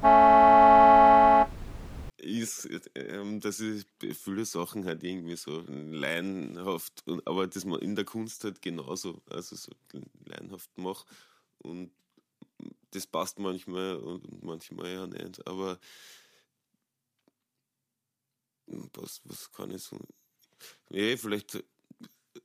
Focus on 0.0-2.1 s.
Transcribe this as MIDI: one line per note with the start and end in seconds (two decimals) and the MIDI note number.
0.03 1.42 57
0.03 1.42 61